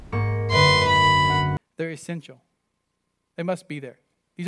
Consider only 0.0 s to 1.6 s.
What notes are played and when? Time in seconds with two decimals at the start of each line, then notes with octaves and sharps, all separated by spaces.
0.12 G#2 A#3 C#6
0.51 F#2 D3 B4 C6
0.88 B5
1.26 C#4 F#5